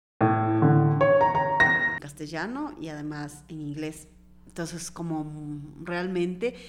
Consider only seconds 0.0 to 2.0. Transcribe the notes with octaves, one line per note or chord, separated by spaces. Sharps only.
A2
D3
C#5
A#5
A#5
A#6